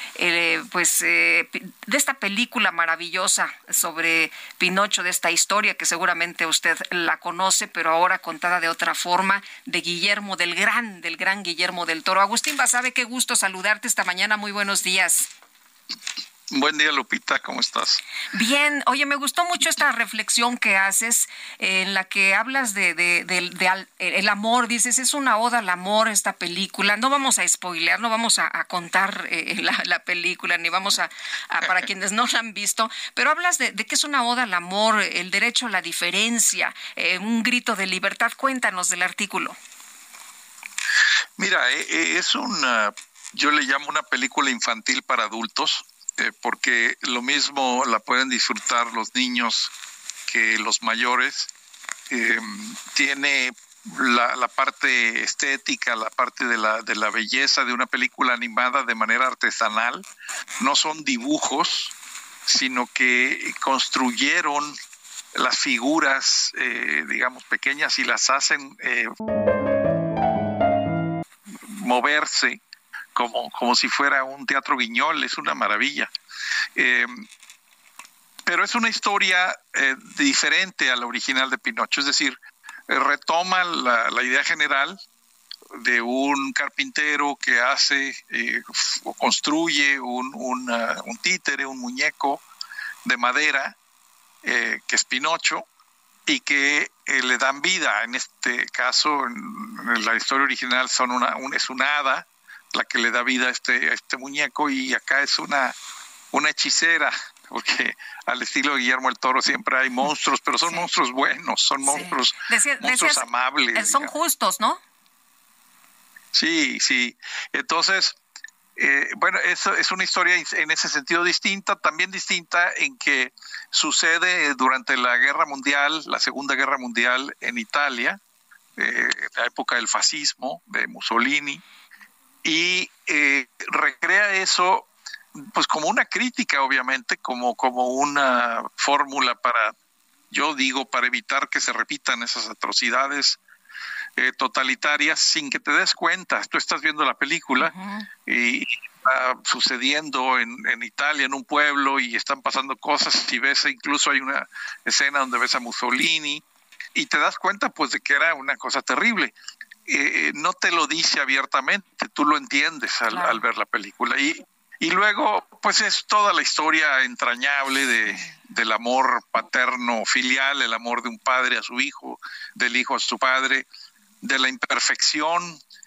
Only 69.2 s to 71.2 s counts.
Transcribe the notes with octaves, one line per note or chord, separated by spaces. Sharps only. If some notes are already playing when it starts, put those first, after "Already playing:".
Already playing: A3
C#5 D#5
G#2
C5 D5
C#4
C#5 D#5
E3 D5 E5
A3
G5
E5 F#5
G#2
C#4 D#5 F5
E3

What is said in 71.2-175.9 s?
moverse como, como si fuera un teatro guiñol. Es una maravilla pero es una historia eh, diferente a la original de Pinocho, es decir, eh, retoma la, idea general de un carpintero que hace eh, o construye un, un, títere, un muñeco de madera, que es Pinocho, y que le dan vida. En este caso, en, la historia original son una, es una hada la que le da vida a este, a este muñeco y acá es una, una hechicera porque al estilo de Guillermo el Toro siempre hay monstruos, pero son monstruos buenos, son monstruos, monstruos amables. Eh, son justos, ¿no? Sí, sí. Entonces, eh, bueno, eso es una historia en ese sentido distinta, también distinta en que sucede durante la Guerra Mundial, la Segunda Guerra Mundial en Italia, eh, la época del fascismo de Mussolini, y recrea eso pues como una crítica, obviamente, como, como una fórmula para, yo digo, para evitar que se repitan esas atrocidades eh, totalitarias sin que te des cuenta. Tú estás viendo la película y está sucediendo en, en, Italia, en un pueblo, y están pasando cosas y ves, incluso hay una escena donde ves a Mussolini y te das cuenta pues de que era una cosa terrible. Eh, no te lo dice abiertamente, tú lo entiendes al, al ver la película. Y, y luego, pues es toda la historia entrañable de, del amor paterno filial, el amor de un padre a su hijo, del hijo a su padre, de la imperfección